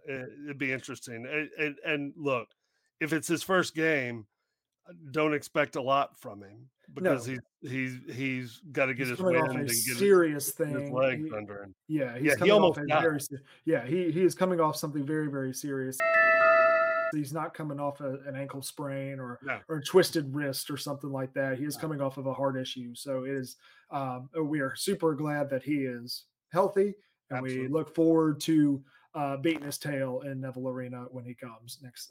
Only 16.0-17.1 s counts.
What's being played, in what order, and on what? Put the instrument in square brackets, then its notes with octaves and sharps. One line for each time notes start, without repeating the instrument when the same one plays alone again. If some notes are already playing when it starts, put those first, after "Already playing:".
Already playing: [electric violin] E5 [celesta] A#6 C7
[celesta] A6 B6
D#6 F6